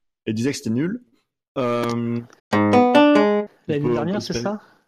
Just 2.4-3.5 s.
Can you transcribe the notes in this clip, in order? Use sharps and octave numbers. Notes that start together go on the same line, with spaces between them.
G#2
B3
D4
G#3